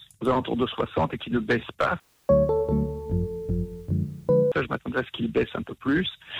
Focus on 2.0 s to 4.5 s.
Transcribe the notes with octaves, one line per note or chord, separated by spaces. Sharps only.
D2 D3 F#3 A3 C#5
A4
D2 D3 F#3 A3 A4
G#1 F#2 F3
G#1 F#2 F3
F#2 D3 F3 G#3
D3 F3 G#3 B4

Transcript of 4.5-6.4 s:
Ça, je m'attendais à ce qu'il baisse un peu plus.